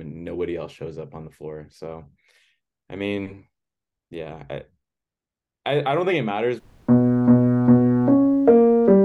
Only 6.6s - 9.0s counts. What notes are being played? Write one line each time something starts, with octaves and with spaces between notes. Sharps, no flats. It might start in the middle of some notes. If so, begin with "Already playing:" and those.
B2
B2
B2
C#4
A#3
G3